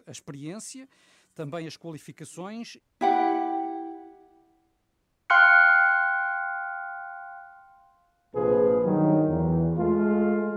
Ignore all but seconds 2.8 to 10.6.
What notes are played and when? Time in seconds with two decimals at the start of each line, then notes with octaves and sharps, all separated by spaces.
3.01 E4 G4 F#5
5.30 F5 G5 C6 F6 F#6 C#7
8.35 A#1 C3 F3 G#4 B4
8.84 G2 D#3 F#3
9.29 E2
9.77 G#3 A3 F4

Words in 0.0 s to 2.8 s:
a experiência, também as qualificações